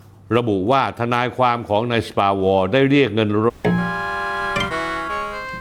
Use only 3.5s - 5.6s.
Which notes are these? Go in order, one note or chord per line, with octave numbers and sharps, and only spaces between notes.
A#1 C4 G#5
G3 F4
D5 F5 C6
E3 C#4 F#4
G#3 C#5
C5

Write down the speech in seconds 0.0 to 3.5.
ระบุว่าทนายความของนายสปาวอร์ได้เรียกเงิน